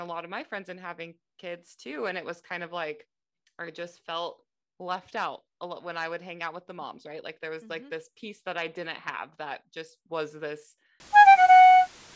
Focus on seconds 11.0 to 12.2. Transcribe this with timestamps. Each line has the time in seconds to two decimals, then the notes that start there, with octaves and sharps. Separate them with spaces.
11.14 G#5
11.25 G5
11.37 F#5
11.48 F#5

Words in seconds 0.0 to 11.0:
a lot of my friends in having kids too. And it was kind of like, I just felt left out a lot when I would hang out with the moms, right? Like there was mm-hmm. like this piece that I didn't have that just was this